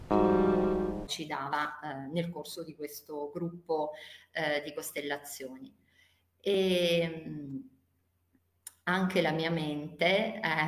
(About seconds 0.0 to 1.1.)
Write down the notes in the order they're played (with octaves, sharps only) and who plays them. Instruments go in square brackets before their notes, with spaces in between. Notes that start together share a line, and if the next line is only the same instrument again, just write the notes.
[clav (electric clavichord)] G#2 [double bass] F3 G3 [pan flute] F#4